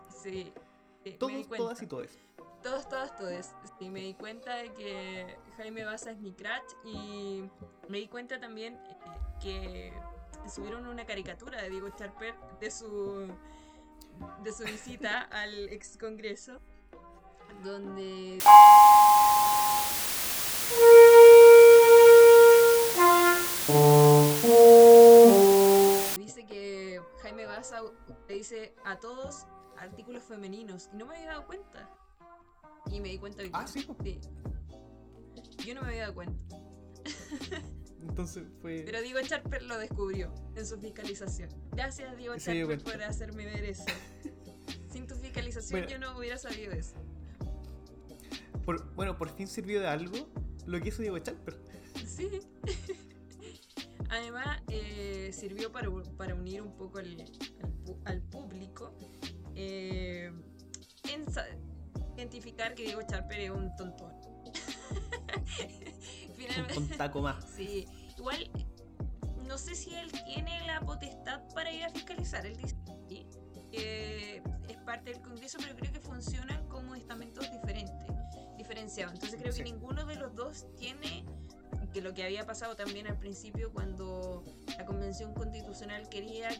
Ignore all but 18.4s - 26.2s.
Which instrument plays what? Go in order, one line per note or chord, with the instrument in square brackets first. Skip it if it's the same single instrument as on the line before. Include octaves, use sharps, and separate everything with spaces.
[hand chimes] G#5 C6
[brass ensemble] A#4
F4
[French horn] D3
A#3
G3